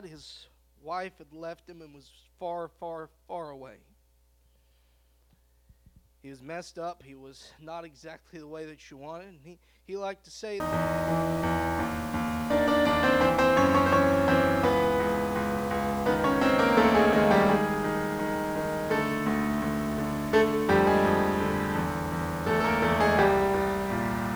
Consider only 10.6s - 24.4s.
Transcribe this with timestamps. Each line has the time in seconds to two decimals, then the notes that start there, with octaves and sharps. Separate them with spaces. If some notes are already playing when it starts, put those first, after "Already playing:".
Already playing: E2 D#4 D#5
10.72 E2
11.08 E3
11.43 E2
11.79 D#2
12.14 D#2
12.50 D#3 D4 D5
12.67 D4 D5
12.85 D#2 D4 D5
13.03 C4 C5
13.21 E3 C4 C5
13.38 C4 C5
13.57 F#2 C#4 C#5
13.74 C#4 C#5
13.86 C5
13.92 E3 C#4 C#5
14.28 E3 C4 C5
14.63 C#2 B3 B4
15.00 C#2
15.35 C#2
15.71 C#2
16.06 D#3 B3 B4
16.24 C#4 C#5
16.41 D#3 C4 C5
16.59 A#3 A#4
16.77 D#2 A3 A4
16.95 G#3 G#4
17.13 D#3 G#3 G#4
17.31 G3 G4
17.49 D#3 G#3 G#4
17.84 D#3
18.19 D#3
18.56 D#3
18.90 D3 A3 A4
19.26 D2
19.62 D2
19.98 D3
20.33 D3 A3 A4
20.69 F2 G3 G4
20.86 G#3 G#4
21.05 F2
21.40 D3
21.75 E2
22.12 E2
22.46 E2 A3 A4
22.60 A4
22.64 A#3 A#4
22.82 E2 A3 A4
23.00 G#3 G#4
23.18 C2 G3 G4
23.54 C2
23.90 A#2